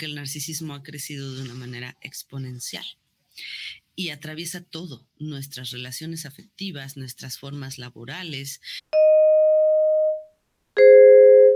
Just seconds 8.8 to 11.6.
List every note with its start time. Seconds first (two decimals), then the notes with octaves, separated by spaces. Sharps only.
8.93 D#5
10.77 G#4 C5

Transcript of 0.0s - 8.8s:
el narcisismo ha crecido de una manera exponencial y atraviesa todo, nuestras relaciones afectivas, nuestras formas laborales,